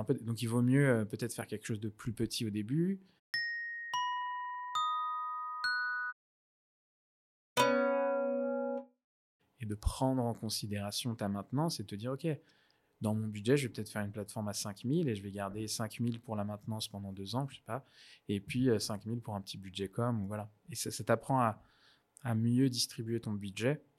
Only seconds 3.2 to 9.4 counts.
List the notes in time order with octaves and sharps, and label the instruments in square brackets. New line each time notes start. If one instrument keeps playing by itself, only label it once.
[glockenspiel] A#6
B5
D#6
F#6
[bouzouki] B3 C#4